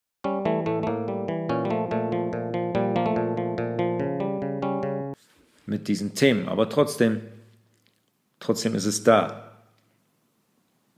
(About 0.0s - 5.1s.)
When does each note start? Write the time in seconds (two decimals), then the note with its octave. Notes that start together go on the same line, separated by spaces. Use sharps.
0.24 G3 C#4
0.45 E3 A3
0.66 A2 A3
0.83 A3
0.87 A2 A#3
1.08 G3
1.28 E3
1.49 A#2 C#4
1.65 G3
1.70 F3 A3
1.91 A#2 A3
2.12 F3
2.33 A#2
2.54 F3
2.75 A#2 G3
2.96 F3 A#3
3.06 A3
3.16 A#2
3.37 F3
3.58 A#2
3.79 F3
4.00 C#3
4.20 G3
4.42 C#3
4.62 G3 C#4
4.83 C#3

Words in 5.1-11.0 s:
mit diesen Themen. Aber trotzdem Trotzdem ist es da.